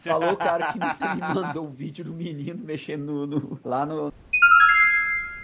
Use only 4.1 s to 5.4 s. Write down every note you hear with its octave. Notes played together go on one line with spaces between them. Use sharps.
D#7
F6
E6
G#6
C7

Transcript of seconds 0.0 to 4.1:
Falou o cara que me mandou um vídeo do menino mexendo no, no- lá no